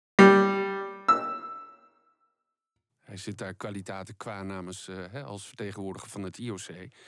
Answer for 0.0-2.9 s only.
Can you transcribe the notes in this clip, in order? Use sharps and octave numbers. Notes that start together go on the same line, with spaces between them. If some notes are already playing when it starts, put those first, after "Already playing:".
G3
E6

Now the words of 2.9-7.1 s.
Hij zit daar kwaliteiten qua namens uh, hè, als vertegenwoordiger van het IOC.